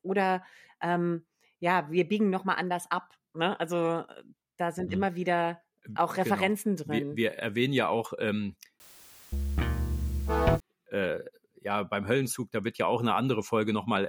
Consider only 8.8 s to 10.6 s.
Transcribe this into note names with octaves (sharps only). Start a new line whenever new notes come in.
C#2
D#2 A#2
E3 A3 B3
D1 G#1 D#3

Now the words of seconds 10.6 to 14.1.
äh, ja, beim Höllenzug, da wird ja auch eine andere Folge nochmal ja.